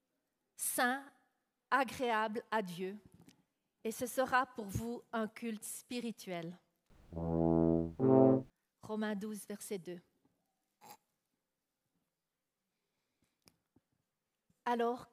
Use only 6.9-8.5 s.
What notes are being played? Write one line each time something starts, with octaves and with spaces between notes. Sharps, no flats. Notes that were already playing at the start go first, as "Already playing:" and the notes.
E2
A2 C3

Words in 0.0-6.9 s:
saint, agréable à Dieu, et ce sera pour vous un culte spirituel.